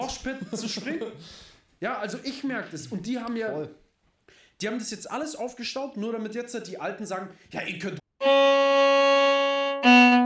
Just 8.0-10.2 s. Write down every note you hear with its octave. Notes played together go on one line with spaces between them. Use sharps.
C#4
B3